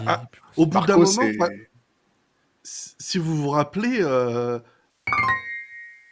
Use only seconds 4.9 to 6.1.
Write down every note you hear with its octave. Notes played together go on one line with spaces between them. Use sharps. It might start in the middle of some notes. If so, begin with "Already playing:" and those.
C#7
D6
C7
C6
A#6